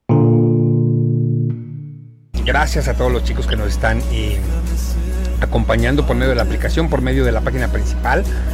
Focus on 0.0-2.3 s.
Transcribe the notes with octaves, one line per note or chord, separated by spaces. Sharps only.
A#2 D3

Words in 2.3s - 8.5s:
Gracias a todos los chicos que nos están eh, acompañando por medio de la aplicación, por medio de la página principal.